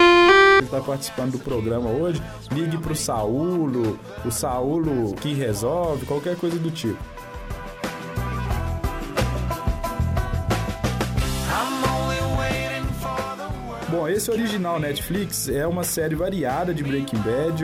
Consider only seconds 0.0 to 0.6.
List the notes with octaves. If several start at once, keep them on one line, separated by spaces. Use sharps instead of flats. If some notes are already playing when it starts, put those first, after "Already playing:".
Already playing: F4
G4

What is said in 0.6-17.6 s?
ele está participando do programa hoje, ligue pro Saulo, o Saulo que resolve, qualquer coisa do tipo. Bom, esse original Netflix é uma série variada de Breaking Bad,